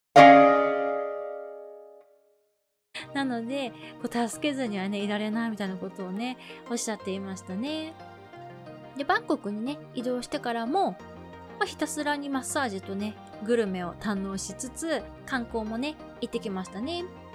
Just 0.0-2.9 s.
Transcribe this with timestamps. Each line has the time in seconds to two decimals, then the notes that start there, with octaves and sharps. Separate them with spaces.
0.16 C#4 F#4 G#4 D5 D#5 F5